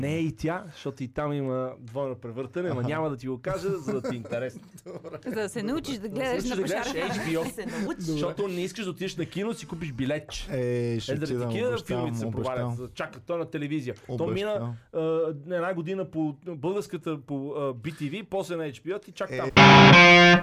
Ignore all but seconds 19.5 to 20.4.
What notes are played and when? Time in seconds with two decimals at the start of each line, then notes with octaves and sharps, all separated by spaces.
19.57 C#3 G3
19.93 F3